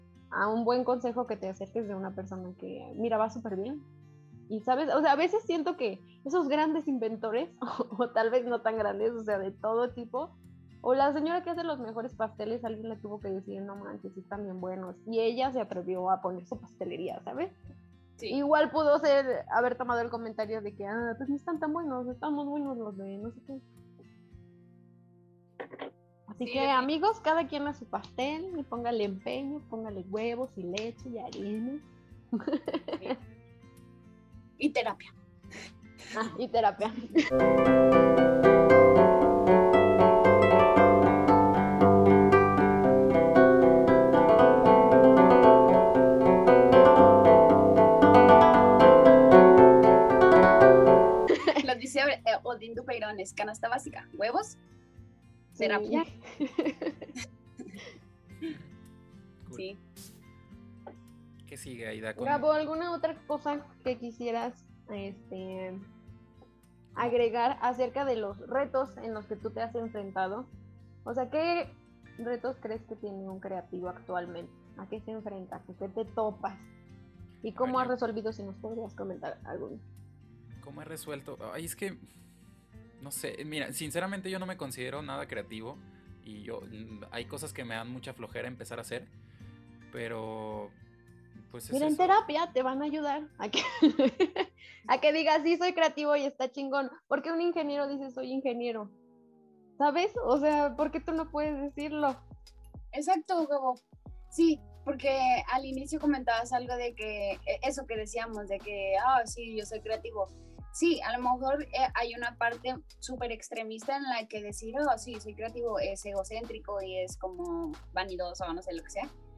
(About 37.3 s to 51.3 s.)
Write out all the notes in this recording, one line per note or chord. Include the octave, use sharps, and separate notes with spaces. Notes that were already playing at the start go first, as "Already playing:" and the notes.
Already playing: C3 D5
E3 G3 C5
D5
C3 E5
E3 G3 D5
C3 F#5
E3 G3 G4
G2 C5
F#3 A3
G2
F#3 A3
G2 E5
F#3 A3
G2 C5
E5
F#3 A3
D5
G2 C5
D3 G3
G2 A4
D3 G3
G2
D3 G3
G2 G4
D3 G3
C3
E3 G3
C3 F#4
E3 G3
C3 E4
E3 G3 D4
A3
C3 B3
E3 G3 A3
C3
C4
F#3 A3 D4
B3
C3 A3
F#3
A3
C3
F#3 A3
C3 B3
F#3 A3 C4
D4
G2 C4
E3 A3
G2
E3 A3
G2 D4
B3
E3 A3 D4
E4
G2 D4
E3 A3 C4
C3 E4
F#3 A3 F#4
C3 A4
F#3 A3 A4
C3 G4
F#4
F#3 A3 E4
F#4
C3 G4
F#3 A3